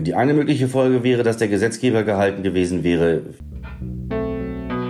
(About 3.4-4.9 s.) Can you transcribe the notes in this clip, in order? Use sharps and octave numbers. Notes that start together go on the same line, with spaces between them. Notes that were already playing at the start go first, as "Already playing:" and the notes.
Already playing: D2
B1
B1
A3 C4
F#3
B2 B3